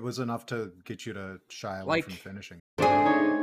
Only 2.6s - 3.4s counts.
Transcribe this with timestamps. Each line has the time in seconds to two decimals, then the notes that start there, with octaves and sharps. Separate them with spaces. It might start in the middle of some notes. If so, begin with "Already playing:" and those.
2.78 A3 C4 D4 G#4 D5
3.05 D#4 C#5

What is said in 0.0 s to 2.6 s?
was enough to get you to shy away Like- from finishing